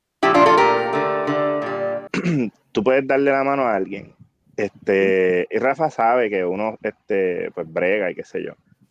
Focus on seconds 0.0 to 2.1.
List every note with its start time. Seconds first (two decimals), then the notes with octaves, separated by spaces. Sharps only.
0.23 A#2 F3 A3 E4 G4
0.34 D4 F4
0.46 F4 A4
0.57 A#2 F3 A3 G4 A#4
0.93 D3 A3
1.27 D3 A3
1.62 A#2 G3